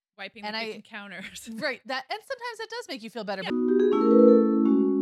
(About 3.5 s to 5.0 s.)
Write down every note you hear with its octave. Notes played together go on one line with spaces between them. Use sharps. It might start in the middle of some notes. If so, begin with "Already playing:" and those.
Already playing: B3 D#4 F#4
G4
G#4
A3 C#4 E4 G#4
A#4
B4
A#4
A4
G#3 C#4 F#4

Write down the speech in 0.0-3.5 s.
wiping and the I- counters. right. That and sometimes it does make you feel better, Yeah.